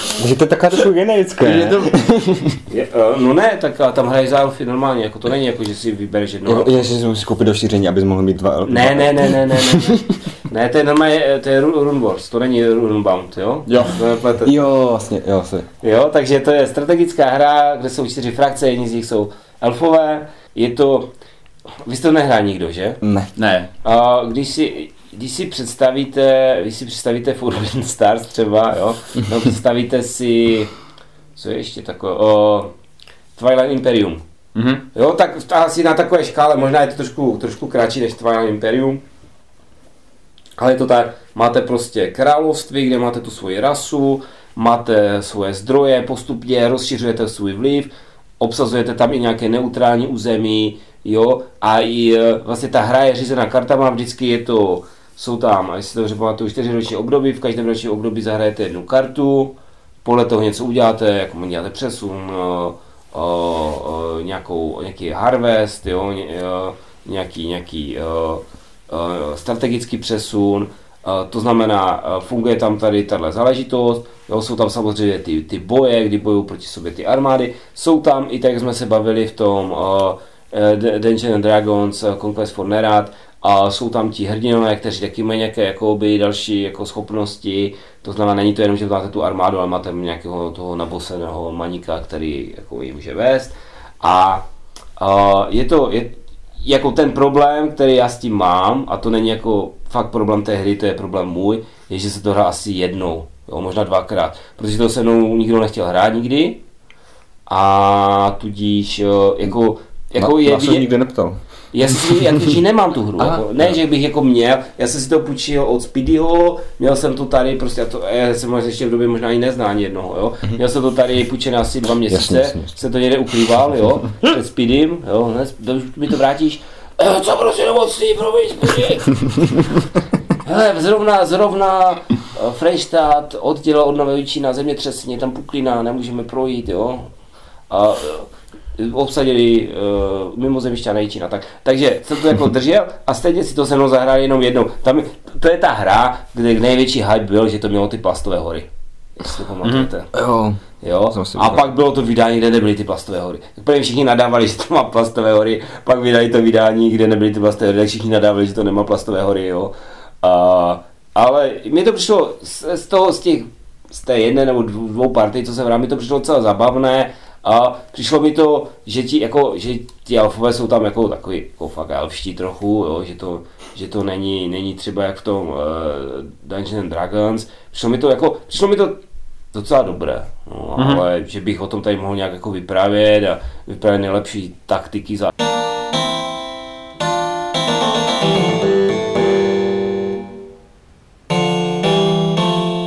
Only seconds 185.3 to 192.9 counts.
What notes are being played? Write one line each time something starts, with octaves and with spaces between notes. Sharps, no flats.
A#3 D4
C4 E4
D4 F4
C4 E4
A#3 D4
A3 C4
A#3 D4
C4 E4
E3 G3
D3 F3
A2
G2
A2
G2 A#2
D3 F3
E3 G3
F3 A3